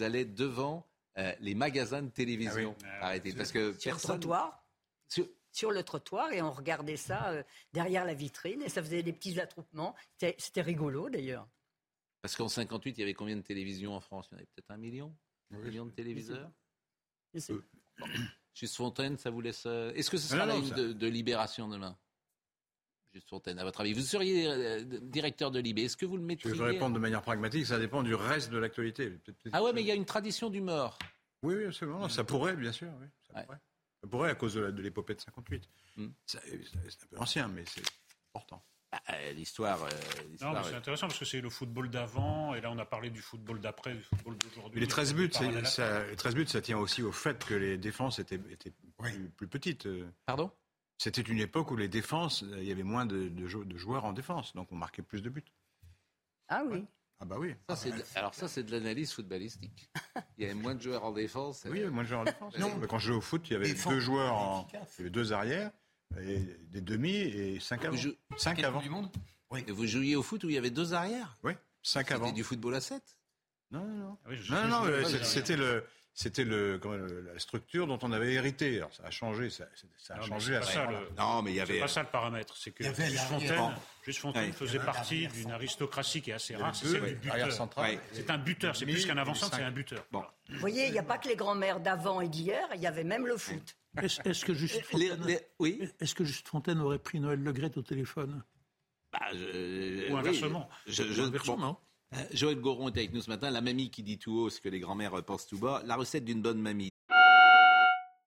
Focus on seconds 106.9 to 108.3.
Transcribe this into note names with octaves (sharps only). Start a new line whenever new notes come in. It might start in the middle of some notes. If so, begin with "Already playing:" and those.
F#5 F6